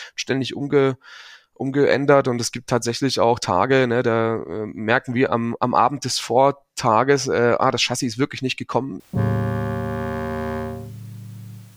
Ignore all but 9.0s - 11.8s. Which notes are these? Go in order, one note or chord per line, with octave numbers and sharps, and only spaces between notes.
D#2 A2 C#3 F#3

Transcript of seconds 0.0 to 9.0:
ständig umge umgeändert und es gibt tatsächlich auch Tage, ne, da äh, merken wir am, am Abend des Vortages, äh, ah, das Chassis ist wirklich nicht gekommen.